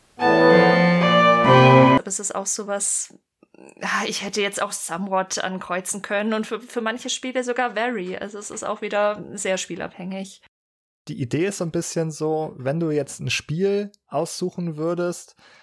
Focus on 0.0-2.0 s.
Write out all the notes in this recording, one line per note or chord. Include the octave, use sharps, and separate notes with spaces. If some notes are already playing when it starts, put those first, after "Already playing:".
E2 A2 B3 A5
F3
A#2 D5
C3 B5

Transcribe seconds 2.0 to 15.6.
Aber es ist auch sowas, ich hätte jetzt auch somewhat ankreuzen können und für, für manche Spiele sogar very. Also es ist auch wieder sehr spielabhängig. Die Idee ist so ein bisschen so, wenn du jetzt ein Spiel aussuchen würdest,